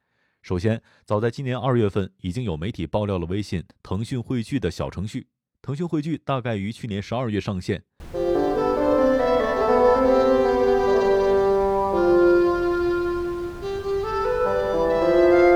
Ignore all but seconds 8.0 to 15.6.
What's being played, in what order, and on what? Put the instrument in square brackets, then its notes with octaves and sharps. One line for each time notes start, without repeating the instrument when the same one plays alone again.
[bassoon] F3 [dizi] G4
[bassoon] D3
[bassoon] B3 [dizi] A4
[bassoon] D4 [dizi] C5
[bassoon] C4 [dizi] D5
[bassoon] B3 [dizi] E5
[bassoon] A3 [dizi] D5
[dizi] G4
A4
[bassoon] B3
[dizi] G4
A4
[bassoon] C4
[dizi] G4
[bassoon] C4
B3
B3
G3
A3
G3
[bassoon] F3 [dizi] F4
[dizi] G4
G4
A4
B4
[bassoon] G3 [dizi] D5
[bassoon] E3
[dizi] E5
[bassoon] F3
[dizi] F5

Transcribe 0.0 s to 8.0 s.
首先，早在今年二月份，已经有媒体爆料了微信腾讯汇聚的小程序。腾讯汇聚大概于去年十二月上线，